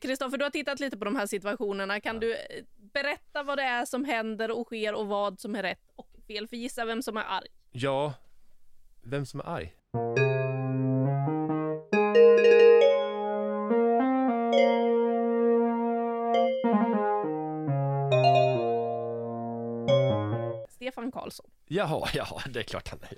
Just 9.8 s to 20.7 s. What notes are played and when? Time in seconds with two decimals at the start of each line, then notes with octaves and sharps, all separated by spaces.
9.94 A#2
10.16 C3 G#4
11.05 C#3
11.27 D#3
11.49 D#3
11.92 G#3 G#4
12.15 A#4
12.37 G#4
12.44 A#4
12.51 G#4
12.59 A#4
12.81 C#5
13.70 A#3
14.00 C4
14.28 A#3
14.53 C#5
14.58 C5
16.34 C5
16.64 A#3
16.72 G#3
16.81 A#3
16.93 G#3
17.24 D#3
17.67 C#3
18.11 C3 D#5
18.24 F5
18.35 D#5
18.55 A#2
19.88 C3 C#5
20.10 G#2
20.32 A#2